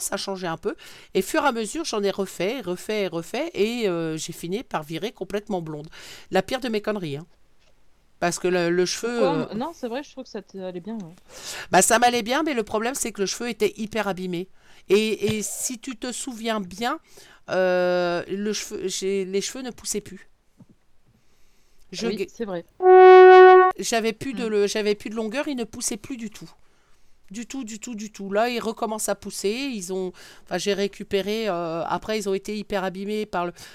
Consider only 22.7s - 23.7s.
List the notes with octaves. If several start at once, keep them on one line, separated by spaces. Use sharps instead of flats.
F#4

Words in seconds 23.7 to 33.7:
J'avais plus Mm. de le- j'avais plus de longueur, il ne poussait plus du tout. Du tout, du tout, du tout. Là, ils recommencent à pousser. Ils ont, enfin, j'ai récupéré. euh, après, ils ont été hyper abîmés par le,